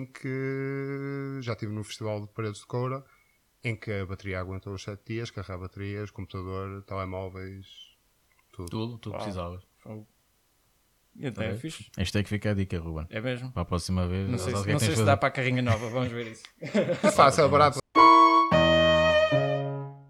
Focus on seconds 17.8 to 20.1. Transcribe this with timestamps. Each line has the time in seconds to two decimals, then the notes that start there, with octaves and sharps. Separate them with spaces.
17.96 E4 A#4 B5 C#6
18.52 E2 D#5
19.32 C#3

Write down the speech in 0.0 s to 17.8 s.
em que já estive no Festival de Paredes de Coura, em que a bateria aguentou os 7 dias, carregar baterias, computador, telemóveis, tudo. Tudo, tudo precisavas. E até é fixe. Esta é que fica a dica, Ruben. É mesmo? Para a próxima vez. Não sei, se, não sei se dá para a carrinha nova, vamos ver isso. É fácil, é barato,